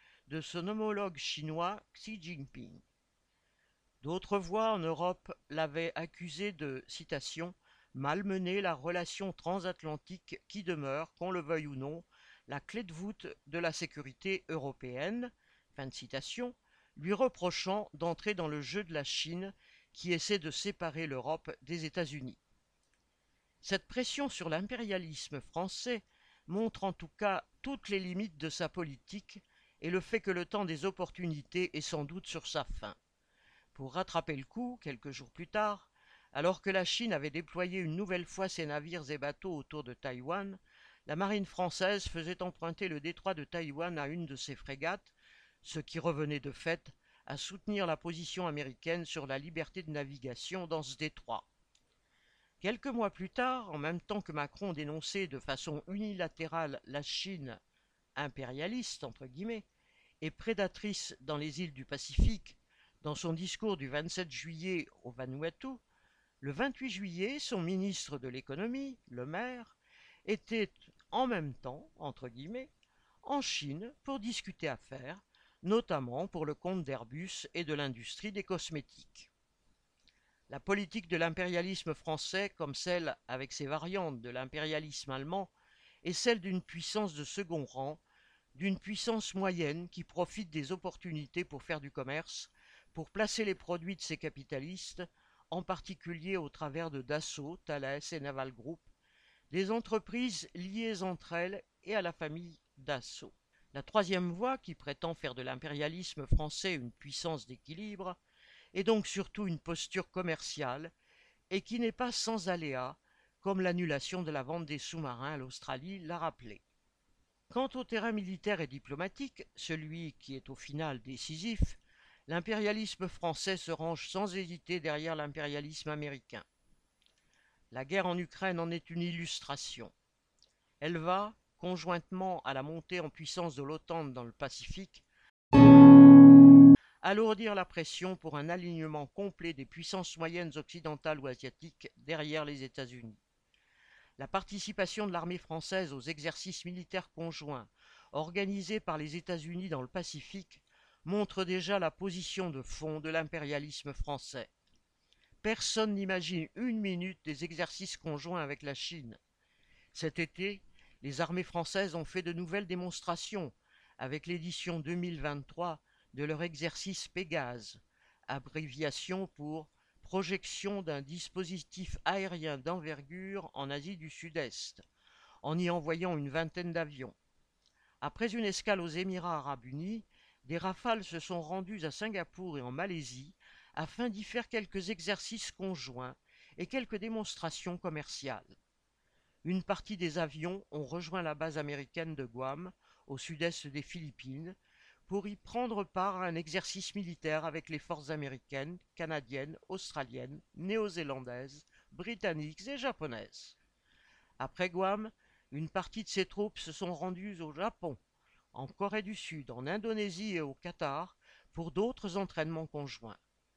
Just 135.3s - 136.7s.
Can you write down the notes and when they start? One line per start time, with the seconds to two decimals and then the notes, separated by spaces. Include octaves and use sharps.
135.53 B2 E3 C#4 G#4 A5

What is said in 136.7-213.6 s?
alourdir la pression pour un alignement complet des puissances moyennes occidentales ou asiatiques derrière les États-Unis. La participation de l'armée française aux exercices militaires conjoints organisés par les États-Unis dans le Pacifique montre déjà la position de fond de l'impérialisme français. Personne n'imagine une minute des exercices conjoints avec la Chine. Cet été, les armées françaises ont fait de nouvelles démonstrations avec l'édition 2023 de leur exercice Pégase, abréviation pour projection d'un dispositif aérien d'envergure en Asie du Sud-Est, en y envoyant une vingtaine d'avions. Après une escale aux Émirats arabes unis, des rafales se sont rendues à Singapour et en Malaisie afin d'y faire quelques exercices conjoints et quelques démonstrations commerciales. Une partie des avions ont rejoint la base américaine de Guam, au sud-est des Philippines, pour y prendre part à un exercice militaire avec les forces américaines, canadiennes, australiennes, néo-zélandaises, britanniques et japonaises. Après Guam, une partie de ces troupes se sont rendues au Japon, en Corée du Sud, en Indonésie et au Qatar pour d'autres entraînements conjoints.